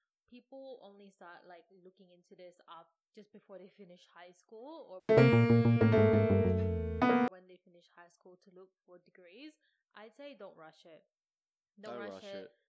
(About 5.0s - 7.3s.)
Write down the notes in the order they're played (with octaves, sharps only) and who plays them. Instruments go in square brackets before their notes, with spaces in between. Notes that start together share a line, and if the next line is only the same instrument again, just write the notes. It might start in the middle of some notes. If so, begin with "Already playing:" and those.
[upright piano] A3
[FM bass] C3 [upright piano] A#3
[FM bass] A#2
A#2
A#2
[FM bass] A2 [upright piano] A#3
[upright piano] A3
[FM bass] G#2
[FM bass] G#2 [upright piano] A3
[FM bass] G2
F#2
F2
E2
[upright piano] B3
A#3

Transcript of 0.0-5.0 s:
people only start like looking into this up just before they finish high school or